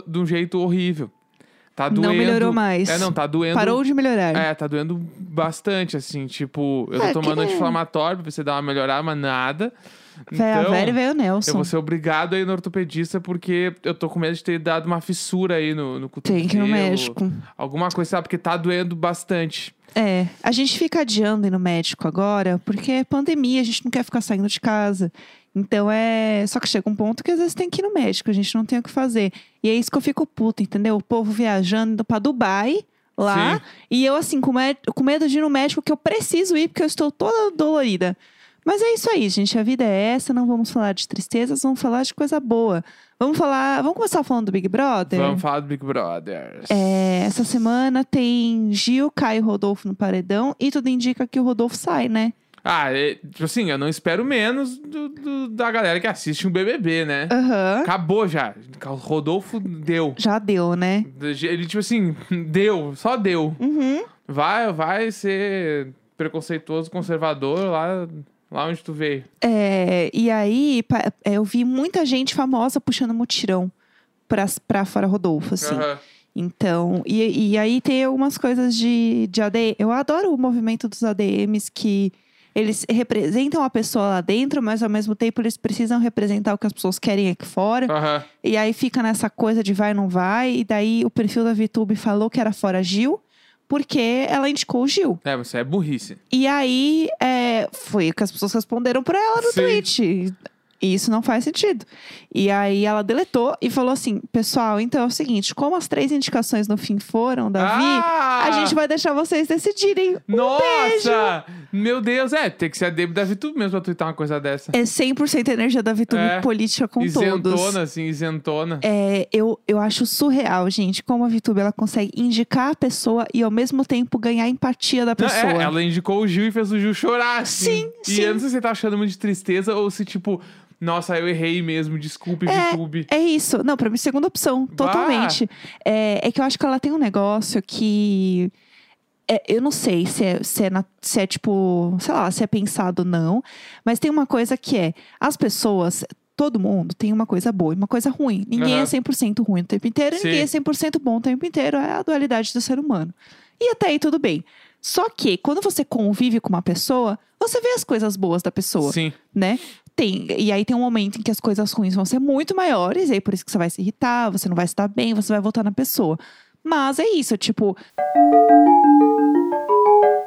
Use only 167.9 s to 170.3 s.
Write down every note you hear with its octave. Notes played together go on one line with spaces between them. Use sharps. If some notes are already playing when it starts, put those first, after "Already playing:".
D5 F#5
D4 F5
A4 F5
D4 F5
F4 G#5
D4
A4
D4
F4
D5 A5
G#4 B5
G#4 G#5
D5 F#5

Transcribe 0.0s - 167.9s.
de um jeito horrível. Tá Não doendo. melhorou mais. É, não, tá doendo. Parou de melhorar. É, tá doendo bastante, assim, tipo, eu tô É, tomando que- anti-inflamatório pra se dá uma melhorada, mas nada. Véia então, velha e veio eu Nelson. vou ser obrigado a ir no ortopedista porque eu tô com medo de ter dado uma fissura aí no, no cotovelo. Tem que ir no médico. Alguma coisa, sabe? Porque tá doendo bastante. É, a gente fica adiando ir no médico agora, porque é pandemia, a gente não quer ficar saindo de casa. Então é. Só que chega um ponto que às vezes tem que ir no médico, a gente não tem o que fazer. E é isso que eu fico puta, entendeu? O povo viajando pra Dubai, lá, Sim. e eu assim, com medo de ir no médico, que eu preciso ir, porque eu estou toda dolorida. Mas é isso aí, gente. A vida é essa, não vamos falar de tristezas, vamos falar de coisa boa. Vamos falar. Vamos começar falando do Big Brother? Vamos falar do Big Brothers. É, essa semana tem Gil, Caio e Rodolfo no paredão e tudo indica que o Rodolfo sai, né? Ah, é, tipo assim, eu não espero menos do, do- da galera que assiste um BBB, né? Aham. Acabou já. O Rodolfo deu. Já deu, né? Ele, tipo assim, deu, só deu. Uhum. Vai, vai ser preconceituoso, conservador lá, lá onde tu veio. É, e aí, é, eu vi muita gente famosa puxando mutirão pra, pra fora Rodolfo, assim. Aham. Então, e, e aí tem algumas coisas de, de ADM. Eu adoro o movimento dos ADMs que eles representam a pessoa lá dentro, mas ao mesmo tempo eles precisam representar o que as pessoas querem aqui fora. Aham. E aí fica nessa coisa de vai, não vai. E daí o perfil da VTube falou que era fora Gil, porque ela indicou o Gil. É, você é burrice. E aí é, foi o que as pessoas responderam pra ela no Sim. tweet. E isso não faz sentido. E aí ela deletou e falou assim: pessoal, então é o seguinte: como as três indicações no fim foram, Davi, Ah! a gente vai deixar vocês decidirem. Um Nossa! Meu Deus, é, tem que ser a Debbie da VTube mesmo pra twittar uma coisa dessa. É 100% energia da VTube É. política com isentona, todos. assim, isentona. É, eu, eu acho surreal, gente, como a VTube ela consegue indicar a pessoa e ao mesmo tempo ganhar a empatia da Não, pessoa. é, ela indicou o Gil e fez o Gil chorar, assim. Sim, E sim. eu não sei se você tá achando muito de tristeza ou se, tipo, nossa, eu errei mesmo, desculpe, É, VTube. É isso. Não, pra mim, segunda opção, totalmente. É, é que eu acho que ela tem um negócio que. é, eu não sei se é, se, é na- se é tipo, sei lá, se é pensado ou não, mas tem uma coisa que é: as pessoas, todo mundo tem uma coisa boa e uma coisa ruim. Ninguém Aham. é 100% ruim o tempo inteiro, Sim. ninguém é 100% bom o tempo inteiro. É a dualidade do ser humano. E até aí tudo bem. Só que quando você convive com uma pessoa, você vê as coisas boas da pessoa, Sim. né? Tem, e aí tem um momento em que as coisas ruins vão ser muito maiores, e aí por isso que você vai se irritar, você não vai estar bem, você vai voltar na pessoa. Mas é isso, tipo,